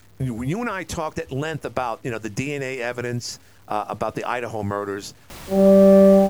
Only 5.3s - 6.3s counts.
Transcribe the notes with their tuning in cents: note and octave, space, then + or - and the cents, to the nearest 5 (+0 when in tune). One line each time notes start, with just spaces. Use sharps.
G3 -5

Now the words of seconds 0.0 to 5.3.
You, you and I talked at length about you know the DNA evidence uh, about the Idaho murders,